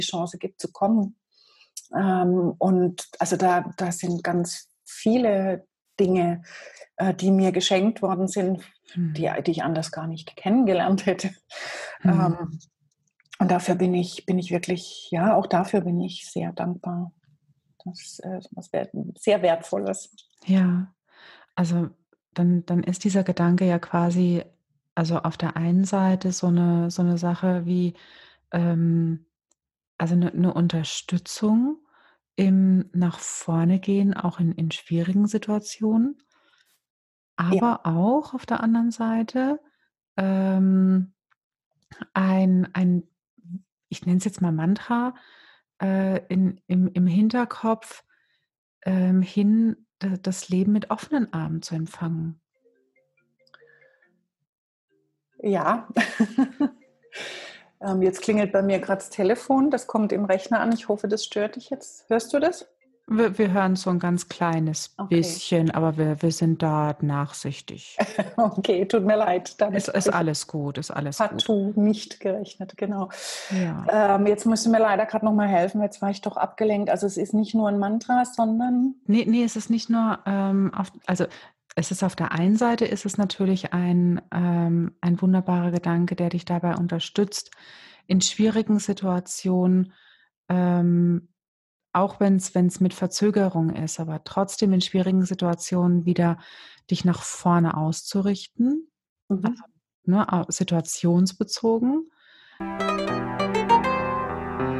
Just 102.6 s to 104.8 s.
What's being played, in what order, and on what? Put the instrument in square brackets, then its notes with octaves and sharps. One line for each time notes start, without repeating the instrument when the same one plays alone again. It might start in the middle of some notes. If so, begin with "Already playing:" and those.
Already playing: [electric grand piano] G3 E4
[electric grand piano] G3 [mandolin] E5
[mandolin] D#5
D5
[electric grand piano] B2 [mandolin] D#5
[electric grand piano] G3 [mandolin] D5
[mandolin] A4
[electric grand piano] E2 [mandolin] A#4
[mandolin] C5
[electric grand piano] B2
E2
C3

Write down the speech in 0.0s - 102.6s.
Chance gibt zu kommen. Ähm, und also da, da sind ganz viele Dinge, äh, die mir geschenkt worden sind, mhm. die, die ich anders gar nicht kennengelernt hätte. Mhm. Ähm, und dafür bin ich, bin ich wirklich, ja, auch dafür bin ich sehr dankbar. Das äh, ist was sehr Wertvolles. Ja, also dann, dann ist dieser Gedanke ja quasi, also auf der einen Seite so eine, so eine Sache wie, ähm, also eine, eine Unterstützung im nach vorne gehen, auch in, in schwierigen Situationen. Aber ja. auch auf der anderen Seite ähm, ein, ein, ich nenne es jetzt mal Mantra, äh, in, im, im Hinterkopf ähm, hin, das Leben mit offenen Armen zu empfangen. Ja. Ähm, jetzt klingelt bei mir gerade das Telefon, das kommt im Rechner an. Ich hoffe, das stört dich jetzt. Hörst du das? Wir, wir hören so ein ganz kleines okay. bisschen, aber wir, wir sind da nachsichtig. okay, tut mir leid. Damit es ist alles gut, ist alles partout gut. nicht gerechnet, genau. Ja. Ähm, jetzt müssen wir leider gerade noch mal helfen, jetzt war ich doch abgelenkt. Also es ist nicht nur ein Mantra, sondern... Nee, nee, es ist nicht nur, ähm, auf, also es ist auf der einen Seite ist es natürlich ein, ähm, ein wunderbarer Gedanke, der dich dabei unterstützt, in schwierigen Situationen, ähm, auch wenn es mit Verzögerung ist, aber trotzdem in schwierigen Situationen wieder dich nach vorne auszurichten, mhm. also, ne, situationsbezogen.